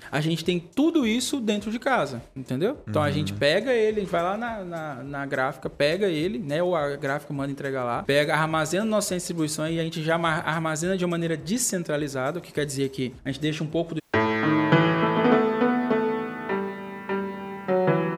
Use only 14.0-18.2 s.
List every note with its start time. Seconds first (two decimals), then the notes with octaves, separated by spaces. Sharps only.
14.14 A2
14.43 D#3
14.72 E3
15.02 A3
15.17 A3
15.24 B3
15.32 A3
15.61 B3
15.90 A3
16.49 G3
17.09 G3
17.68 F#3
17.87 E3